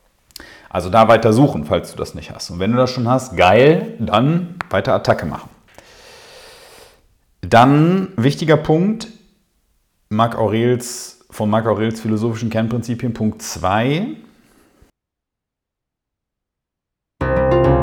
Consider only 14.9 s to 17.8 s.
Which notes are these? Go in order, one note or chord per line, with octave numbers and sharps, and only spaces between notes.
C2
G3
F4
C#2